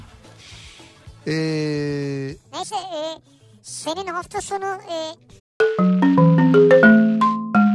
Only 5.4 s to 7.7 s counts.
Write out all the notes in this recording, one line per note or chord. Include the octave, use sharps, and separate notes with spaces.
A4
F#3
C#4
E3
C4
G#4
C5
A3
C6
G#3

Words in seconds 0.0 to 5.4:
Ee, Neyse e, senin hafta sonu e,